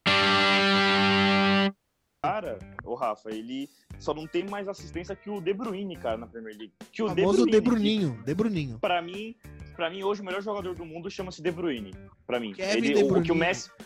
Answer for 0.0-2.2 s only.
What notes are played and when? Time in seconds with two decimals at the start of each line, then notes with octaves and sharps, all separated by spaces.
0.07 G3 D4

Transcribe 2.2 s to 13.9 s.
cara, o Rafa, ele só não tem mais assistência que o De Bruyne, cara, na Premier League. Que o De Bruyne, De que, Bruninho, De Bruninho. Pra mim, pra mim, hoje o melhor jogador do mundo chama-se De Bruyne. Pra mim. Kevin Ele, De o, o que o. Messi,